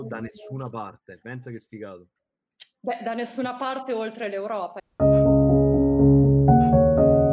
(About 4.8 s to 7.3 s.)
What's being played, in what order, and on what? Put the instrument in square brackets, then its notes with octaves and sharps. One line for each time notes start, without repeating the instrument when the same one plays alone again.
[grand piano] C#2 D#5
C#2
C#3
C#3
C#2
C#2
D#2 F#5
D#2 C#5
C#3 D#5